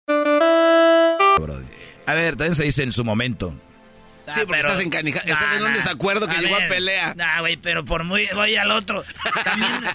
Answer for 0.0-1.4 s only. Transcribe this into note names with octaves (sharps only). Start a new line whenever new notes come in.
D4
D4
E4
G4